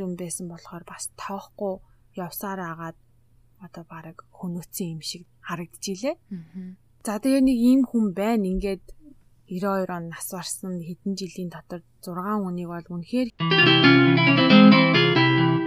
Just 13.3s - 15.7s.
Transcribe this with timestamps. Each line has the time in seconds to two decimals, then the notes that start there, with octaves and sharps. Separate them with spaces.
13.40 E3
13.51 G4
13.58 F4
13.62 C3 E4 G4
13.84 C3 C#4 F4
14.06 E3
14.17 E4
14.27 E3 C#4
14.37 C4 E4
14.50 E3 G#3 C4
14.72 E3 C4 E4
14.94 C3 F4 G#4
15.15 C3 E4 G4
15.38 E3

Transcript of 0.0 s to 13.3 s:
юм байсан болохоор бас тавахгүй явсаар агаад одоо баг хөнөөцсөн юм шиг харагдчихилээ. За тэгээ нэг ийм хүн байна ингээд 92 он нас барсан хэдэн жилийн дотор 6 хүнийг бол үнэхээр